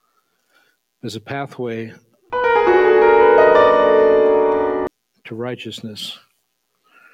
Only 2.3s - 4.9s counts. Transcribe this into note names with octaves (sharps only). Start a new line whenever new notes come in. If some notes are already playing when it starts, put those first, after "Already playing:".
B4
A#4
G#4
D3 F#4
G#4
F#2
A#4
F#3 B4
D#5
F#2
D5
D3
F#2
F#3
F#2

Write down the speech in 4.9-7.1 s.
to righteousness.